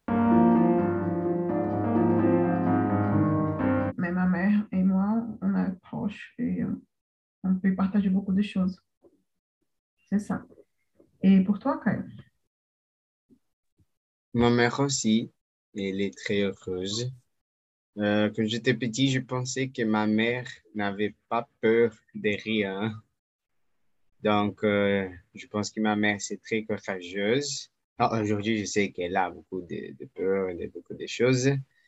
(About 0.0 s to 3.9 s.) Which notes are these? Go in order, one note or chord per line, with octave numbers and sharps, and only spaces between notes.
G2 A#3
F3
F3
G2
F3
F3
G#2 D4
G#2
A#3
F3
F3 C4
G#2
G#2
G2
D#3
G2
G2 C4